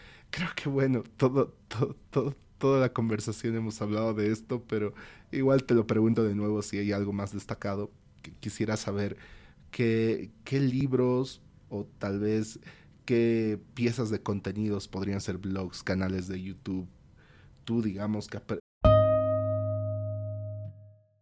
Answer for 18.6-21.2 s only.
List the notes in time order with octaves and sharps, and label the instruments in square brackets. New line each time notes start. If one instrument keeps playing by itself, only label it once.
[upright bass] G#2 C4 [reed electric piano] D#5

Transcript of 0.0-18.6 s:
Creo que bueno, todo, todo, todo, toda la conversación hemos hablado de esto, pero igual te lo pregunto de nuevo si hay algo más destacado. Quisiera saber qué, qué libros o tal vez qué piezas de contenidos podrían ser blogs, canales de YouTube. Tú, digamos, que